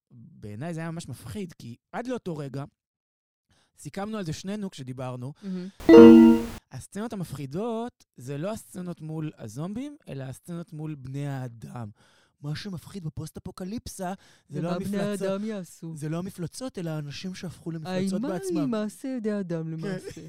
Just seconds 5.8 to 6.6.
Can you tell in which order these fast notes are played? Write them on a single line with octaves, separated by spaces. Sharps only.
E4 A#4 A#3